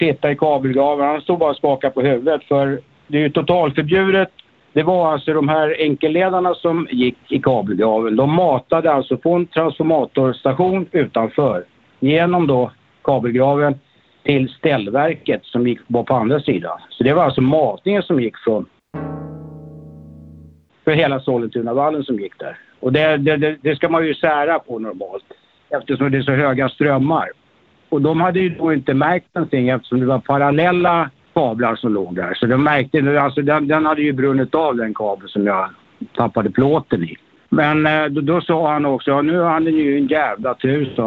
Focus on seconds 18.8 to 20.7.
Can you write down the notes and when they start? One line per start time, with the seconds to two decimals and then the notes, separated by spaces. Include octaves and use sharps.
18.94 E2 D#3 A3 C#4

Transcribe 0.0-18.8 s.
tittade i kabelgraven. Han stod bara och skakade på huvudet för det är ju totalförbjudet. Det var alltså de här enkelledarna som gick i kabelgraven. De matade alltså på en transformatorstation utanför genom då kabelgraven till ställverket som gick var på andra sidan. Så det var alltså matningen som gick från,